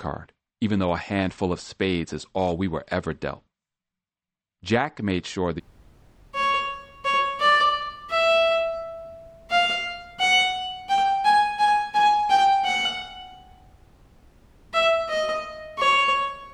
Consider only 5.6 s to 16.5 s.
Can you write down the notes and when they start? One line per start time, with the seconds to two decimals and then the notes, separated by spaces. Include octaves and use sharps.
6.34 C#5
7.05 C#5
7.40 D5
8.10 E5
9.50 F5
10.20 F#5
10.89 G5
11.25 G#5
11.59 G#5
11.94 G#5
12.29 G5
12.65 F#5
14.73 E5
15.09 D#5
15.78 C#5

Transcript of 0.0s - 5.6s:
card, even though a handful of spades is all we were ever dealt. Jack made sure the